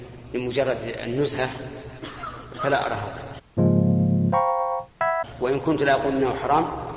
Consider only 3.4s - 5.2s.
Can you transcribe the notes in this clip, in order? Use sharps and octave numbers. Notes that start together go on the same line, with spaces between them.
G#2 C#3 F3 G#3 A#3 F4
C5 F5 G5 A#5 B5 C#6
E5 F#5 B5 E6 G#6 B6